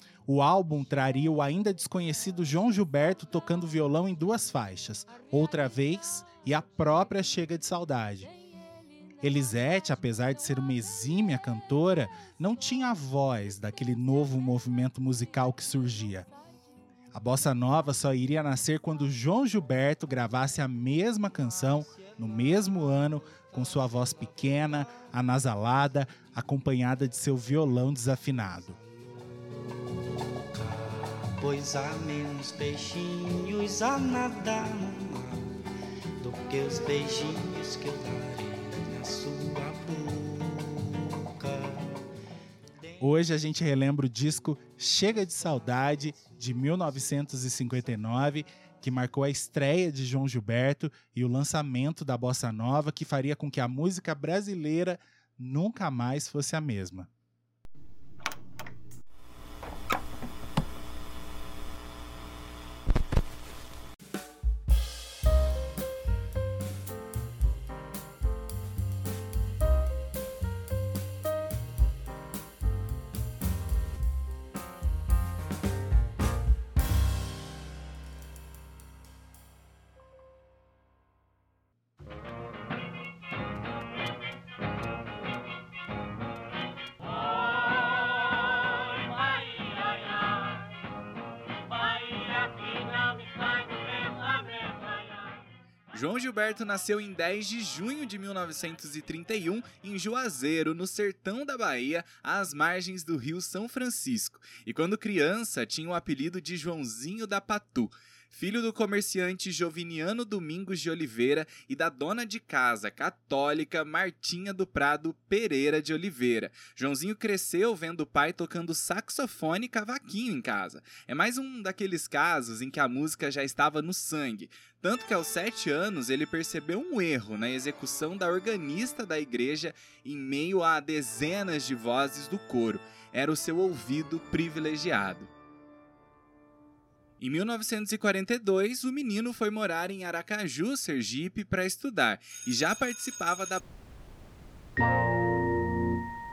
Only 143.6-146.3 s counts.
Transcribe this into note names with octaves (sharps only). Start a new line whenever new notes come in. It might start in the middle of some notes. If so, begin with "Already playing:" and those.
F2 A#2 A#5 A#6